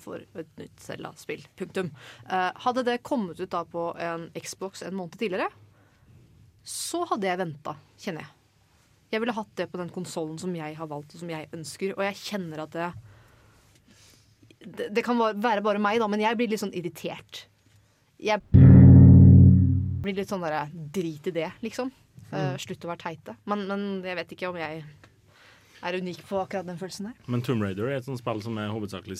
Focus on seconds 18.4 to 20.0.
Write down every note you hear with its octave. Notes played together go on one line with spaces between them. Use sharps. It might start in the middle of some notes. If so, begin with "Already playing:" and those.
F#2 C3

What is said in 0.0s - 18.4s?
for et nytt Selda-spill. Punktum. Uh, hadde det kommet ut da på en Xbox en måned tidligere, så hadde jeg venta, kjenner jeg. Jeg ville hatt det på den konsollen som jeg har valgt og som jeg ønsker, og jeg kjenner at det det, kan være bare meg, da, men jeg blir litt sånn irritert. Jeg